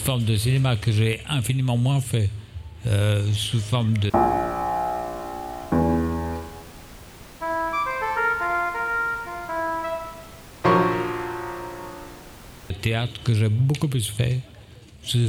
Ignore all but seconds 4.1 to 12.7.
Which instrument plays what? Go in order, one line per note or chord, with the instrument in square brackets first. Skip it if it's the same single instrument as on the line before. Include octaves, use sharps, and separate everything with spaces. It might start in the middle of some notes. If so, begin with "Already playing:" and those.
[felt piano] A#1
E2
[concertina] E4
D6
C5
A4
A#4
F4
A#4
F4
E4
E5
[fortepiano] A#1 F3 F#3 A#4 C6 C#6